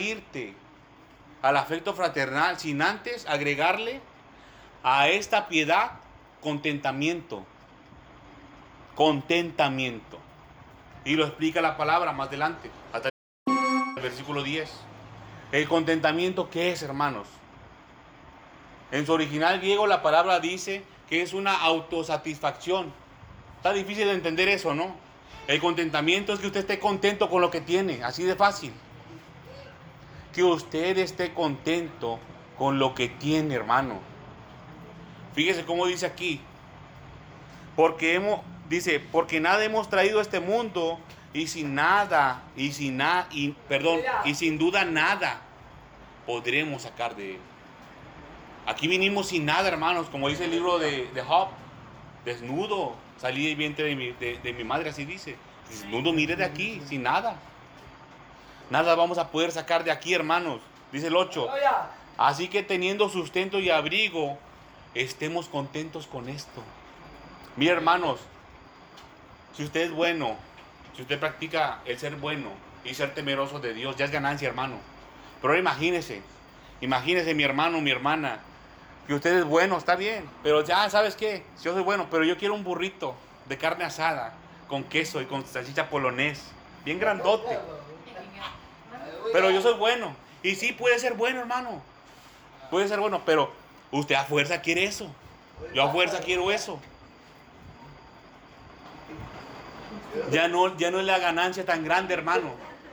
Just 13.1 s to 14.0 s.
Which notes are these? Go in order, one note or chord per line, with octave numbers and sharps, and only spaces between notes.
C4 C#6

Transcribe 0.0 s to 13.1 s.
irte al afecto fraternal sin antes agregarle a esta piedad contentamiento. Contentamiento. Y lo explica la palabra más adelante, hasta